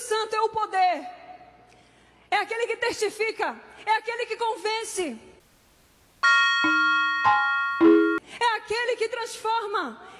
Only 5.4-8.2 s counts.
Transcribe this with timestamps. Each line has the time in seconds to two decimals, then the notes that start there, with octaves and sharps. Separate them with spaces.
6.23 C#6 F6 A#6
6.64 D#4
7.25 G#5 A5 C6
7.81 E4 G#4